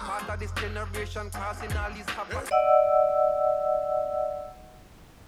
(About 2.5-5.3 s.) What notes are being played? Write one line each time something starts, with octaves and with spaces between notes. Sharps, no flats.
D5 D#5 F#5 E6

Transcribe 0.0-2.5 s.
part of this generation causing all these havoc.